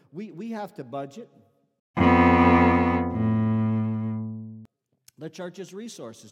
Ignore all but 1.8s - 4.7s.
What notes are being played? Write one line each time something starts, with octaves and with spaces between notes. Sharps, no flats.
F2 B3
A2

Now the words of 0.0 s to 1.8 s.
we, we have to budget